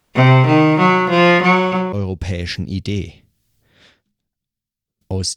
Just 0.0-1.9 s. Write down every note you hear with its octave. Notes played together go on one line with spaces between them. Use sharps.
C3
D#3
F#3
F3
F#3